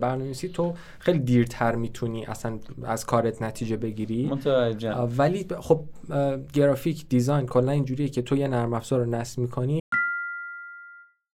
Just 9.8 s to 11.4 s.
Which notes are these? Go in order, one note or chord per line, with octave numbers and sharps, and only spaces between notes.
F6 B6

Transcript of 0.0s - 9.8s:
برنامه نویسی تو خیلی دیرتر می‌تونی اصلا از کارت نتیجه بگیری. متوجهم. آه، ولی خب graphic design کلا اینجوریه که تو یه نرم افزار رو نصب می‌کنی.